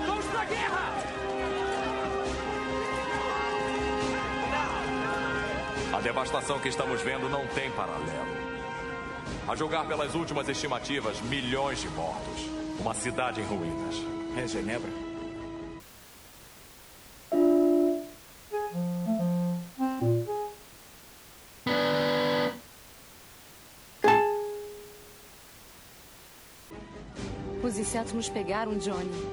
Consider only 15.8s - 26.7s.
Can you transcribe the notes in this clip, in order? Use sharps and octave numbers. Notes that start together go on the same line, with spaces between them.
D4 F4 E5
G#4
F3
A3
F3
C4
A#2
G#4
B3 D4
G#4 A5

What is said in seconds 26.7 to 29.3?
Os insetos nos pegaram, Johnny.